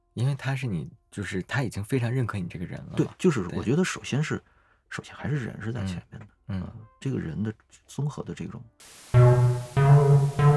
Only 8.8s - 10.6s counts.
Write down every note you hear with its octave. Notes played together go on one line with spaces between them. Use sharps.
B2
C#3
D3
C#3
D3